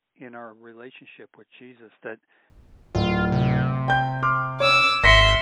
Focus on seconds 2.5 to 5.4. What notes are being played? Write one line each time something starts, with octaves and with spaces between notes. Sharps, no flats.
D1 F4
C3
G5 G6
C6 D6 F6
C#5 D6 E6
G#1 E5 C6 A#6 B6 C#7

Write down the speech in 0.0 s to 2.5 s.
in our relationship with Jesus that